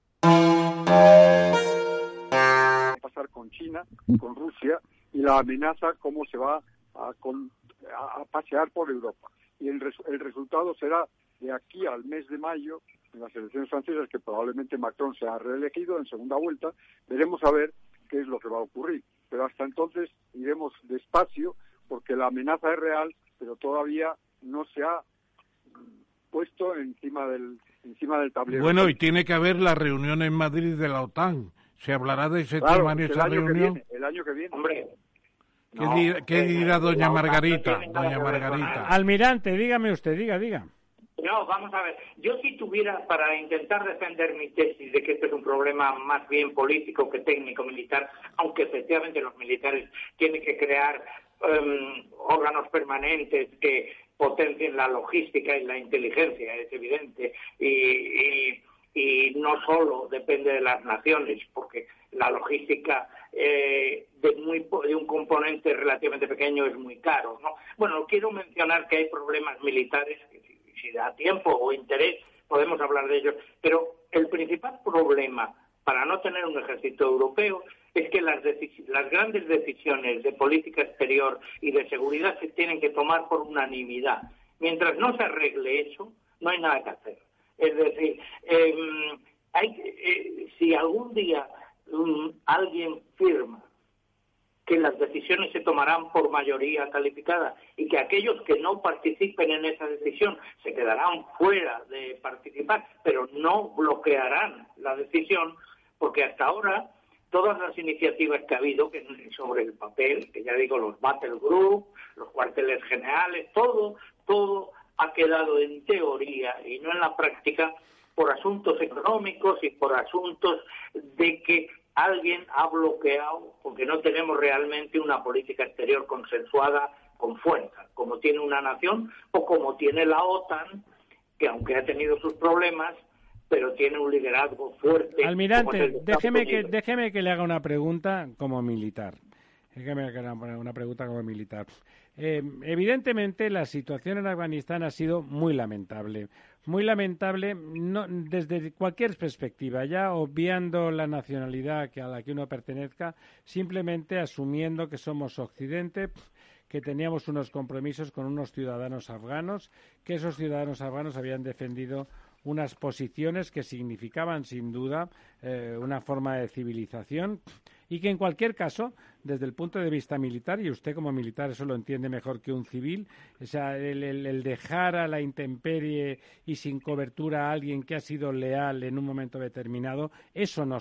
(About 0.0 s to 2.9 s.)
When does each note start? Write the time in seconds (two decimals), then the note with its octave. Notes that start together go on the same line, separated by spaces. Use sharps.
0.23 E3
0.87 F2
1.53 A#4
2.32 C3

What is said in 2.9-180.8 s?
a pasar con China, con Rusia y la amenaza cómo se va a, a, pasear por Europa. Y el, el resultado será de aquí al mes de mayo, en las elecciones francesas, que probablemente Macron se ha reelegido en segunda vuelta, veremos a ver qué es lo que va a ocurrir. Pero hasta entonces iremos despacio, porque la amenaza es real, pero todavía no se ha puesto encima del encima del tablero. Bueno, y tiene que haber la reunión en Madrid de la OTAN. ¿Se hablará de ese tema en esa reunión? el año que viene. Hombre, ¿Qué, dirá, doña Margarita? Doña Margarita. Almirante, dígame usted, diga, diga. No, vamos a ver. Yo si tuviera, para intentar defender mi tesis de que este es un problema más bien político que técnico militar, aunque efectivamente los militares tienen que crear em, órganos permanentes que potencien la logística y la inteligencia, es evidente, y y no solo depende de las naciones, porque la logística eh, de, muy, de un componente relativamente pequeño es muy caro. ¿no? Bueno, quiero mencionar que hay problemas militares, que si, da tiempo o interés podemos hablar de ellos, pero el principal problema para no tener un ejército europeo es que las, las grandes decisiones de política exterior y de seguridad se tienen que tomar por unanimidad. Mientras no se arregle eso, no hay nada que hacer. Es decir, em, eh, si algún día alguien firma que las decisiones se tomarán por mayoría calificada y que aquellos que no participen en esa decisión se quedarán fuera de participar, pero no bloquearán la decisión, porque hasta ahora todas las iniciativas que ha habido que sobre el papel, que ya digo, los battle group, los cuarteles generales, todo, todo ha quedado en teoría y no en la práctica por asuntos económicos y por asuntos de que alguien ha bloqueado porque no tenemos realmente una política exterior consensuada con fuerza, como tiene una nación o como tiene la OTAN, que aunque ha tenido sus problemas, pero tiene un liderazgo fuerte. Almirante, déjeme que, déjeme que le haga una pregunta como militar. Déjeme haga una pregunta como militar. Eh, evidentemente, la situación en Afganistán ha sido muy lamentable. Muy lamentable no, desde cualquier perspectiva, ya obviando la nacionalidad que a la que uno pertenezca, simplemente asumiendo que somos Occidente, que teníamos unos compromisos con unos ciudadanos afganos, que esos ciudadanos afganos habían defendido unas posiciones que significaban sin duda eh, una forma de civilización y que en cualquier caso, desde el punto de vista militar, y usted como militar eso lo entiende mejor que un civil, o el, dejar a la intemperie y sin cobertura a alguien que ha sido leal en un momento determinado, eso no